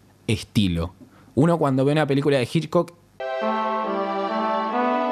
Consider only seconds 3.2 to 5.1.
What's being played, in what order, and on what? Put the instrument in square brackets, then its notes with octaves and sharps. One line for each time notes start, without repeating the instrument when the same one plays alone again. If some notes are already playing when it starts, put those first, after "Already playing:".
Already playing: [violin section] G4 C5 E5 G5
[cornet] A3
[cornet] G3 [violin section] E4 G4 D5
[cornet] A3
[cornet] B3 [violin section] D4 A4 E5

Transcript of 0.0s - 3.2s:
estilo. Uno cuando ve una película de Hitchcock